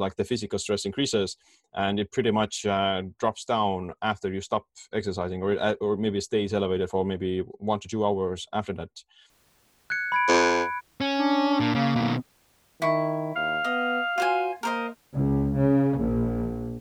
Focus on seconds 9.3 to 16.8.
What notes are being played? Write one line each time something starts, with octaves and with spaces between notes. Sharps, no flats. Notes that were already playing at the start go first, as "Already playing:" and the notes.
F#6 G#6 C#7
B5 G#6 D7
F2
C#4
D4
A#2
C#3 A#3
B2 D#3
D#3 E4 C#6
D#2 F5
B3 D#5
F4 F#4 C5 G#5
A#3 A#4 C5 D#5
C#2
C#3
A#1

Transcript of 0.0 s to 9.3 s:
like the physical stress increases, and it pretty much uh, drops down after you stop exercising, or uh, or maybe stays elevated for maybe one to two hours after that,